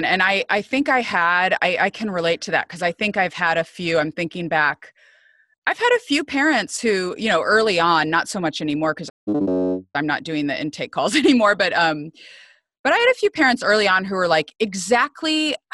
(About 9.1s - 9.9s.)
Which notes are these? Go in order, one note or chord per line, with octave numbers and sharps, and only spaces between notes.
G#2
D3
G2
F#2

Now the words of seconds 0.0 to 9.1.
And I, I think I had, I, I can relate to that because I think I've had a few, I'm thinking back, I've had a few parents who, you know, early on, not so much anymore because